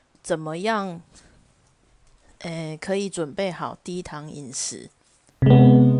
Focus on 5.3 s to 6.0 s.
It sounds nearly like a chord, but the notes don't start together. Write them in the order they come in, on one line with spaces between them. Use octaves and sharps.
C3 G#3 B3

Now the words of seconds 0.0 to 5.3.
怎么样，诶，可以准备好低糖饮食，